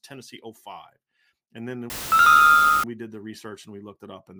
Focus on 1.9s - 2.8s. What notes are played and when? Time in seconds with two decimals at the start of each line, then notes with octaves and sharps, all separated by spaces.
2.12 E6
2.19 F6
2.26 D#6